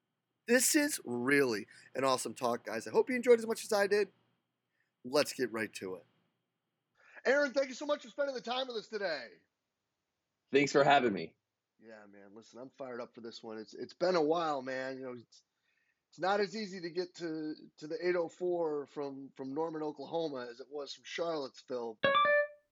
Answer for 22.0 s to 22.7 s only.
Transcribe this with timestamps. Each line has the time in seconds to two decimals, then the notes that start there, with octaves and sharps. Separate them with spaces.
22.04 C#5
22.15 D6
22.25 D5